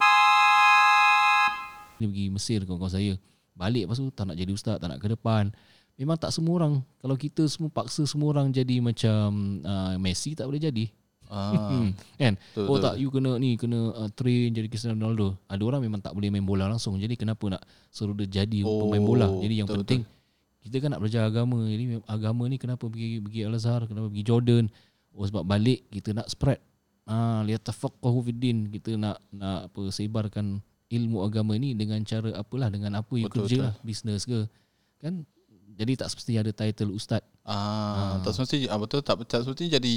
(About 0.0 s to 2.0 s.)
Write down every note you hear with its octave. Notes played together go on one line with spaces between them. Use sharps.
G#5 C6 D#6 E6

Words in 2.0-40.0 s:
ni pergi Mesir kawan-kawan saya. Balik lepas tu tak nak jadi ustaz, tak nak ke depan. Memang tak semua orang. Kalau kita semua paksa semua orang jadi macam uh, Messi tak boleh jadi. Ah, Hmm, kan? Betul, oh tak you kena ni kena uh, train jadi Cristiano Ronaldo. Ada orang memang tak boleh main bola langsung. Jadi kenapa nak suruh dia jadi Oh, pemain bola? Jadi yang betul, penting kita kan nak belajar agama. Jadi agama ni kenapa pergi pergi Al-Azhar, kenapa pergi Jordan? Oh sebab balik kita nak spread ah lihat tafaqahu fiddin. Kita nak nak apa sebarkan ilmu agama ni dengan cara apalah dengan apa you Betul, kerja lah, bisnes ke. Kan jadi tak semesti ada title ustaz. ah, tak semesti ah, betul tak tak semesti jadi